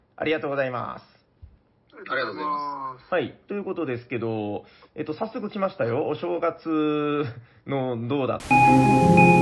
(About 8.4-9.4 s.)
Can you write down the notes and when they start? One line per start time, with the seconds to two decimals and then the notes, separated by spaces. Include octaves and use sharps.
8.50 C3 G#5
8.67 C4
8.84 G#3
9.01 F3
9.17 C3 G#5